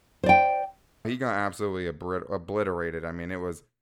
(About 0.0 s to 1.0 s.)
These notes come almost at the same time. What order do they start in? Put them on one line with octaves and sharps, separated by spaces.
C5 D5 G5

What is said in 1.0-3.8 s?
He got absolutely obliterated. I mean, it was